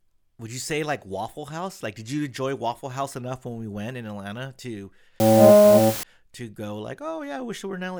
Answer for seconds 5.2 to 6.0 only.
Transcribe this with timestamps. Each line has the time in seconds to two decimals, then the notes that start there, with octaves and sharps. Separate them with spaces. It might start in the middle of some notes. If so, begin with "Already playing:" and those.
Already playing: A2
5.37 G#3
5.65 A2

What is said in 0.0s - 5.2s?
Would you say like Waffle House? Like, did you enjoy Waffle House enough when we went in Atlanta to